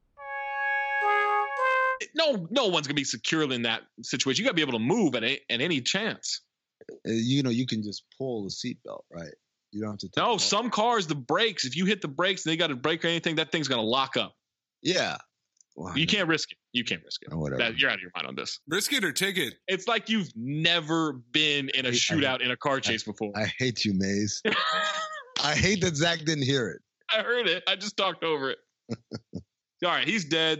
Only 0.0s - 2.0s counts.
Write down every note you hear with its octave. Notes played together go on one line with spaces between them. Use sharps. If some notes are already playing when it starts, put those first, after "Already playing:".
C#5 G#5
G#4
C5